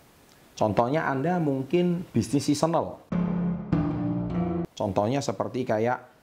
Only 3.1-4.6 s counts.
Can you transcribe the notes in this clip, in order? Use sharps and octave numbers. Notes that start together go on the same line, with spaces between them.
F#1 F3 G#3
D2 D#3 D4
A#1
F2 E3